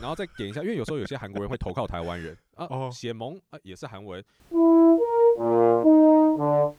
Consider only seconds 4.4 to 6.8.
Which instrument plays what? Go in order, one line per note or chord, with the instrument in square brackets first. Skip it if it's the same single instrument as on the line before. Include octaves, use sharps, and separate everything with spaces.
[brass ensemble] E4
A#4
A#2
D#4
D3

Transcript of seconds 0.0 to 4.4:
然后再点一下，因为有时候有些韩国人会投靠台湾人啊，哦血盟啊也是韩文。